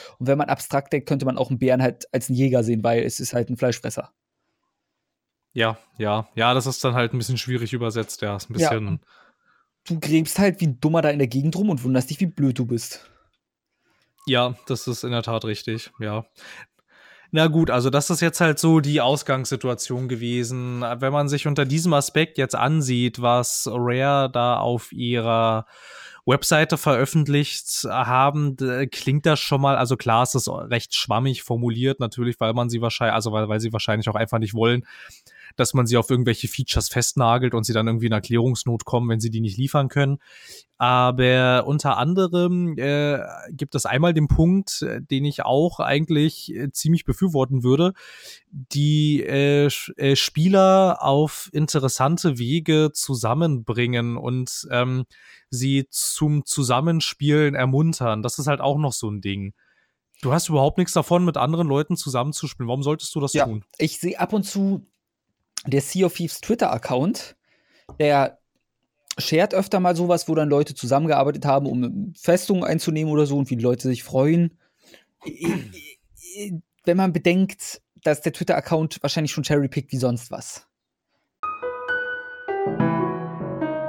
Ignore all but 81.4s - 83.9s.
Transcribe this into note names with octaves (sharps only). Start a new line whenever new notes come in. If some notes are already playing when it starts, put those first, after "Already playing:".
D#6
B4
F#6
G4
A1
E3
F#4
F#1
D#4